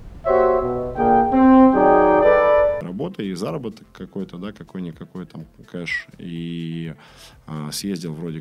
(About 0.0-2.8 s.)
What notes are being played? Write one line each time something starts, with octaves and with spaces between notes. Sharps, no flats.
A#3 F#4 G4 C5 C#5 E5
B2
A#2 D3 A#3 G#4 G5
C4
D#3 F#3 D#4 G#4 D5 G5
A4 B4 D5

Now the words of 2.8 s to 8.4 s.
работа и заработок какой-то, да, какой-никакой там кэш. И а, съездил вроде